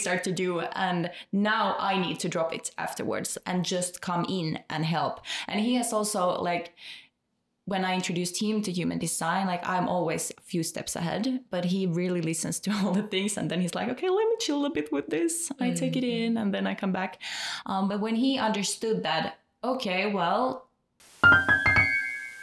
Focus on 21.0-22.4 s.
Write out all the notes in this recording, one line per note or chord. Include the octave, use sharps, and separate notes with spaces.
F6
G6
G#6
C7
C#7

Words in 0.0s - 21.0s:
start to do, and now I need to drop it afterwards and just come in and help. And he has also like when I introduced him to human design, like I'm always a few steps ahead, but he really listens to all the things. And then he's like, okay, let me chill a bit with this. I take it in and then I come back. Um, but when he understood that, okay, well,